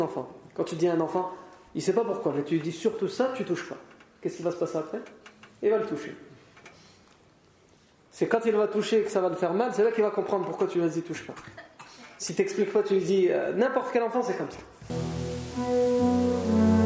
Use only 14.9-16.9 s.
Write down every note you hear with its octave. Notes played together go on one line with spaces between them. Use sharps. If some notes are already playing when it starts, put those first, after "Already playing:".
Already playing: E2 B2
B3
F#2 B3
A3